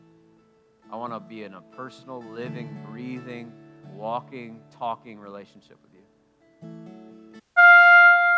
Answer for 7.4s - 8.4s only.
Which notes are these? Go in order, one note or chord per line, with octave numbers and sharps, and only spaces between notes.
F5